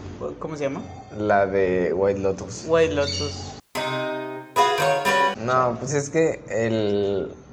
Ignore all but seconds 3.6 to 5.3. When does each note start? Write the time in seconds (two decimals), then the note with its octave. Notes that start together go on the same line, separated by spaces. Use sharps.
3.75 C3 D#4
4.56 F4 F#4 G#4 B4
4.78 D#3 B4 C#5
5.05 G3 C#4 F#4 B4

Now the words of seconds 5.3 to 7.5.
No, pues es que el.